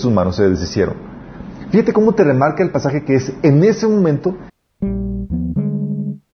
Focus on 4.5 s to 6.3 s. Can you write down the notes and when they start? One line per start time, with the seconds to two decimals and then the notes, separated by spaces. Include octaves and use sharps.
4.82 A#1 G3
5.30 D#2 F3 B3
5.56 D3 G3 G#3